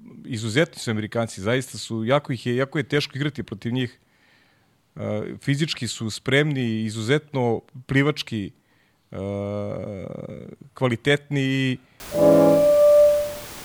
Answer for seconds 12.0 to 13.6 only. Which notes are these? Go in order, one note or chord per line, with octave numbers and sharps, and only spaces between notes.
G#2 E3 G#3 C#4 D5